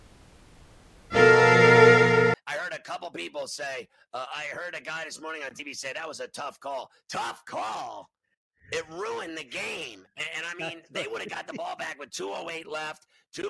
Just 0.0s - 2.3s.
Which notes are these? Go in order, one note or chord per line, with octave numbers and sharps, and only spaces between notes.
B2 F3 A4 A#4 F5